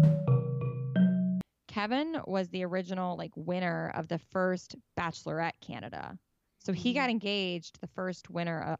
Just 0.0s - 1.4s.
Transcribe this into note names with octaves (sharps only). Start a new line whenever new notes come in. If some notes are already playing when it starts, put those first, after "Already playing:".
Already playing: D#3 F#3
C3
C3
F#3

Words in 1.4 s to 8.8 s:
Kevin was the original like winner of the first Bachelorette Canada. So he got engaged, the first winner,